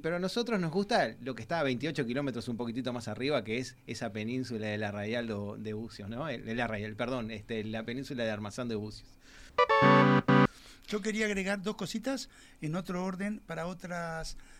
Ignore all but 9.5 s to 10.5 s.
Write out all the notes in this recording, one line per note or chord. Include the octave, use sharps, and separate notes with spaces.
B4 D5
A4 C#5
C#3 G3 B3
C#3 G3 B3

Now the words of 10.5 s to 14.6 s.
Yo quería agregar dos cositas en otro orden para otras